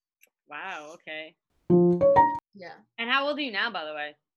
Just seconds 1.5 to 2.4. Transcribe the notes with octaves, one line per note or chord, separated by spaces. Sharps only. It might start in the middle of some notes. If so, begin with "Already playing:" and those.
F3
C#5
A#5